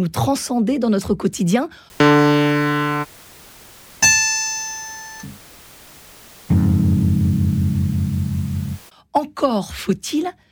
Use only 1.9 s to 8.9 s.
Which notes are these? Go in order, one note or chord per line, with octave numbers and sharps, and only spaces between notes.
D3
A5
F#1 F2 G#2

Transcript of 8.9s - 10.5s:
Encore faut-il